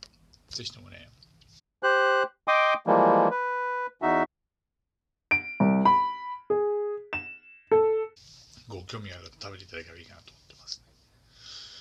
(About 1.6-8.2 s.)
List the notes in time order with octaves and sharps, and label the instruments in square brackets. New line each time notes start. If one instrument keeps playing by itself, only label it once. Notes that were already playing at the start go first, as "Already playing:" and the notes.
[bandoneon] G4 C5 F#6
D#5 G5 C6 D6 D#6
E3 F3 G3 G#3 A#3
B4
E2 D#4 F#4 E5
[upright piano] D7
C2
B5
G#4
E7
A4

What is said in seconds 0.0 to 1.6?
ぜひともね